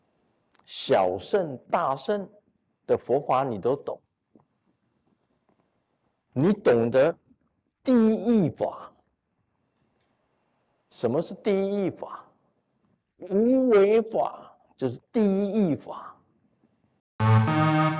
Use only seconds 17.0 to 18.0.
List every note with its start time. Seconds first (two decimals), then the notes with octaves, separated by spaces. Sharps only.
17.20 A2
17.47 D#3